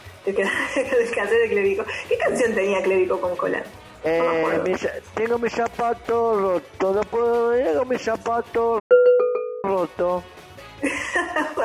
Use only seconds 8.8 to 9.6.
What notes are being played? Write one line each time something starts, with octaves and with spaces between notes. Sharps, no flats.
B4
B4
A4
A4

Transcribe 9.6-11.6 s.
rotos. me